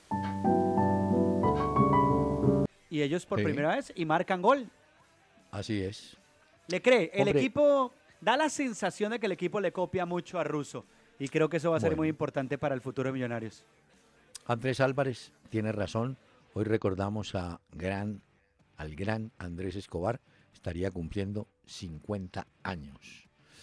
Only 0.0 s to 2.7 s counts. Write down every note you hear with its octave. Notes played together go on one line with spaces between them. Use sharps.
G2 A5
F#3 B3 E4 G5
G2 A5
F#3 B3 E4
D2 B5
C#6
C#3 G3 C#6
B5
D2
C#3 G3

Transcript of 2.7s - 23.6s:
y ellos por Sí. primera vez y marcan gol. Así es. ¿Le cree? El equipo da la sensación de que el equipo le copia mucho a Russo y creo que eso va a ser Bueno. muy importante para el futuro de Millonarios. Andrés Álvarez tiene razón. Hoy recordamos a gran, al gran Andrés Escobar. Estaría cumpliendo 50 años.